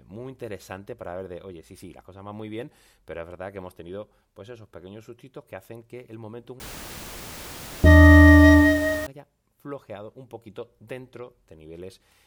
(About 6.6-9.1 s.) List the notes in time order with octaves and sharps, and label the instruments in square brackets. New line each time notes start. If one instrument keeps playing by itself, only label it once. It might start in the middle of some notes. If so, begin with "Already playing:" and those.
[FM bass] E2 [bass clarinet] D4 [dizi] D#5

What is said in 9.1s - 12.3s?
haya flojeado un poquito dentro de niveles